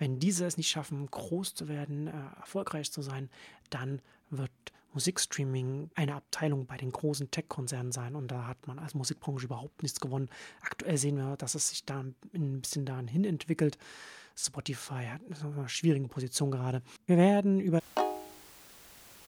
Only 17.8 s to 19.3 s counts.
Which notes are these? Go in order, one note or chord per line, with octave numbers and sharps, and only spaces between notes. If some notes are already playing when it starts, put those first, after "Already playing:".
D#4 F#4 G#4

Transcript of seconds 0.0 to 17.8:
wenn diese es nicht schaffen, groß zu werden, äh, erfolgreich zu sein, dann wird Musikstreaming eine Abteilung bei den großen Tech-Konzernen sein und da hat man als Musikbranche überhaupt nichts gewonnen. Aktuell sehen wir, dass es sich da ein bisschen dahin entwickelt. Spotify hat eine schwierige Position gerade. Wir werden über